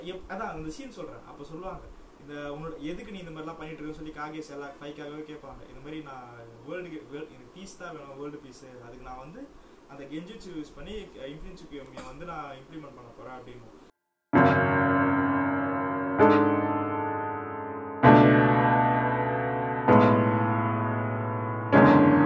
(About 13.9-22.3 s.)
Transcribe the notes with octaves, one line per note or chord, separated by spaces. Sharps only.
G#1 F#2 C#3
G#2 G#3 D4 A4
C#2 B2 A3 D4
B1 A2 G#3 B3
F#1 E2 D3 G#3 C#4